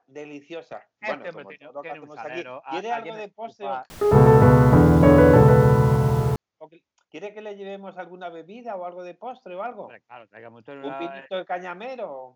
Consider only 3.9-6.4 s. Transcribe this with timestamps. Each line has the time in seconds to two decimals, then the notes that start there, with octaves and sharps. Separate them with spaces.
4.01 G#4
4.11 C#2 B2 A4
4.26 A4
4.37 A4
4.42 C#2 B2 B4
4.72 E2 D3
5.03 E2 D3 C#5
5.18 B4
5.33 C#2 B2 A4
5.48 B4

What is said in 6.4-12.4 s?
o- que- ¿Quiere que le llevemos alguna bebida o algo de postre o algo? Claro, tráigame usted Un vinito de cañamero.